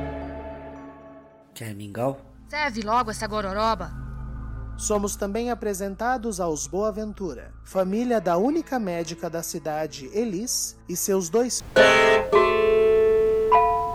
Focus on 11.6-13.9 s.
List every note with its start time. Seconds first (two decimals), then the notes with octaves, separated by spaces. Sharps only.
11.76 C3 G#3 A3 C5 D#5
12.32 A3 F#4 G#4
13.52 F5 A5 B5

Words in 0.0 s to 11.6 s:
Quer mingau? Serve logo essa gororoba. Somos também apresentados aos Boaventura, família da única médica da cidade, Elis, e seus dois